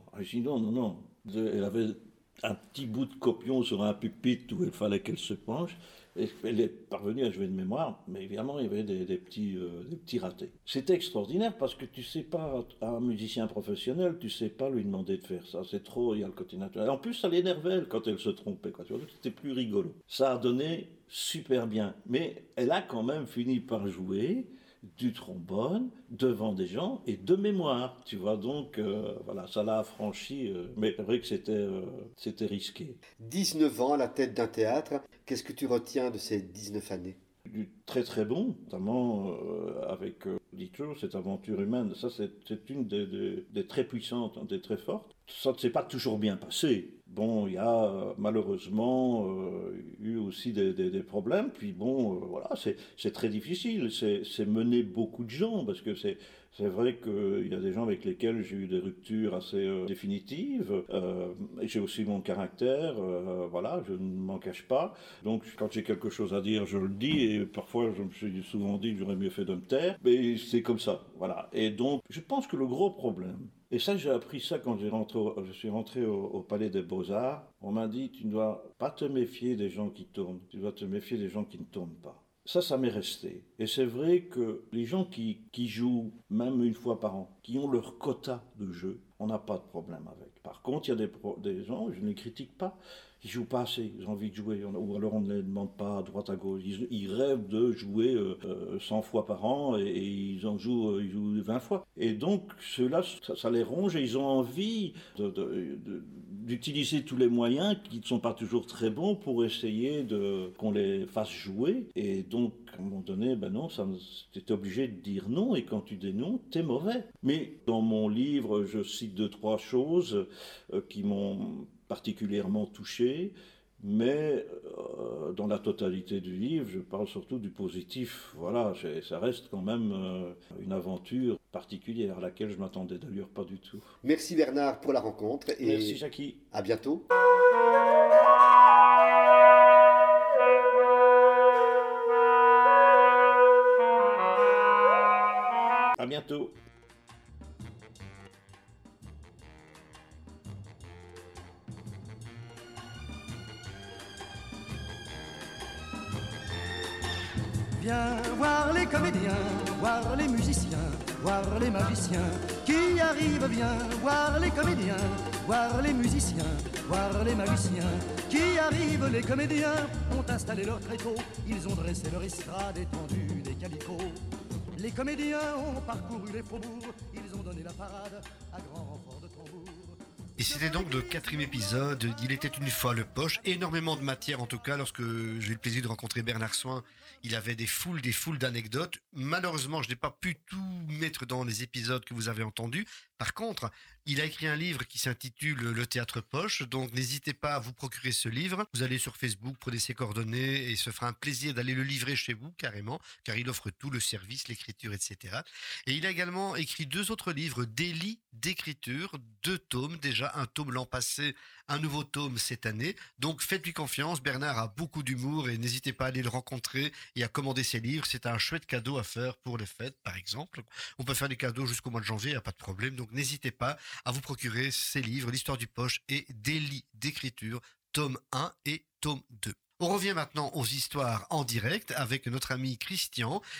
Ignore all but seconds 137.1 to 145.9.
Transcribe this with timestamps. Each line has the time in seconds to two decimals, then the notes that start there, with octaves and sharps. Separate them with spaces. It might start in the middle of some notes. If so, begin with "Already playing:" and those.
Already playing: F#3 B4
137.52 A#3 A#4
137.72 C#5
137.84 C#5
137.91 D#5
138.10 B3 D#5
138.24 C#6
138.38 C#6
138.52 B5
138.67 G#5
138.95 E5
139.23 D#5
140.37 B3 B4
140.76 B3
141.51 A#4
141.71 B4
141.79 A#4
142.08 B3
142.65 C#5
142.93 B4
143.78 A#3
143.98 G#3
144.17 F#3
144.36 G#3 B4
144.93 F#5
145.50 A#3
145.69 B3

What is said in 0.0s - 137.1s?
Alors, je dis non, non, non. Elle avait un petit bout de copion sur un pupitre où il fallait qu'elle se penche. Et elle est parvenue à jouer de mémoire, mais évidemment, il y avait des, petits, euh, des petits ratés. C'était extraordinaire parce que tu sais pas, à un musicien professionnel, tu sais pas lui demander de faire ça. C'est trop, il y a le côté naturel. En plus, ça l'énervait quand elle se trompait. Quoi. C'était plus rigolo. Ça a donné super bien. Mais elle a quand même fini par jouer du trombone devant des gens et de mémoire, tu vois. Donc euh, voilà, ça l'a affranchi, euh, mais c'est vrai que c'était euh, c'était risqué. 19 ans à la tête d'un théâtre, qu'est-ce que tu retiens de ces 19 années? Du très très bon, notamment avec Little, cette aventure humaine. Ça, c'est c'est une des, des- des très puissantes, hein, des très fortes. Ça ne s'est pas toujours bien passé. Bon, il y a euh, malheureusement euh, eu aussi des, problèmes. Puis bon, euh, voilà, c'est très difficile. C'est mener beaucoup de gens parce que c'est vrai qu'il y a des gens avec lesquels j'ai eu des ruptures assez définitives. J'ai aussi mon caractère. voilà, je ne m'en cache pas. Donc quand j'ai quelque chose à dire, je le dis. Et parfois, je me suis souvent dit que j'aurais mieux fait de me taire. Mais c'est comme ça. Voilà. Et donc, je pense que le gros problème, et ça, j'ai appris ça quand je suis rentré au, au Palais des Beaux-Arts. On m'a dit, tu ne dois pas te méfier des gens qui tournent, tu dois te méfier des gens qui ne tournent pas. Ça, ça m'est resté. Et c'est vrai que les gens qui, qui jouent, même une fois par an, qui ont leur quota de jeu, on n'a pas de problème avec. Par contre, il y a des, gens, je ne les critique pas, ils jouent pas assez, ils ont envie de jouer, ou alors on ne les demande pas à droite à gauche. Ils, rêvent de jouer euh, euh, 100 fois par an et, ils en jouent, euh, ils jouent 20 fois. Et donc, ceux-là, ça, les ronge et ils ont envie d'utiliser tous les moyens qui ne sont pas toujours très bons pour essayer qu'on les fasse jouer. Et donc, à un moment donné, ben non, t'es obligé de dire non. Et quand tu dis non, t'es mauvais. Mais dans mon livre, je cite deux, trois choses euh, qui m'ont particulièrement touché. Mais euh, dans la totalité du livre, je parle surtout du positif. Voilà, ça reste quand même euh, une aventure particulière à laquelle je m'attendais d'ailleurs pas du tout. Merci Bernard pour la rencontre et Merci Jackie. à bientôt.